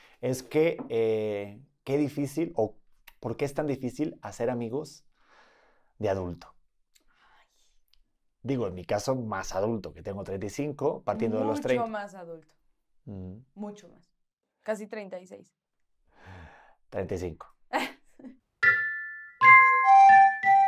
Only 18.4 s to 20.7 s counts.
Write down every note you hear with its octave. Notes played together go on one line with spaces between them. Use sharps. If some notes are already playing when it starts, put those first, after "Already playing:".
F6 A6 B6
B4 C6 G#6 C7
G5
A6
G5 B6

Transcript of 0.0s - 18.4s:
Es que eh, qué difícil o por qué es tan difícil hacer amigos de adulto. Digo, en mi caso, más adulto, que tengo 35, partiendo de los Mucho 30. más adulto. Mm, Mucho más. Casi 36. 35.